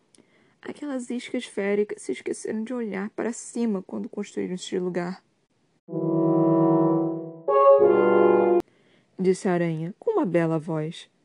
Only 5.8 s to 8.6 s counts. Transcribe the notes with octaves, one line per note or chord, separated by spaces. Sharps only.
D#3 E3 F#3
G#4 C#5
G2 B2 F4 G#4